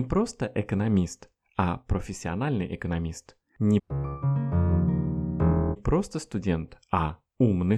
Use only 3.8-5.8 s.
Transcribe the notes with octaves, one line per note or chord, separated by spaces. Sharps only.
C#2
D6
C#3
A#3
F2
D#2
A#4
E1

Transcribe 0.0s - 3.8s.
просто экономист, а профессиональный экономист, не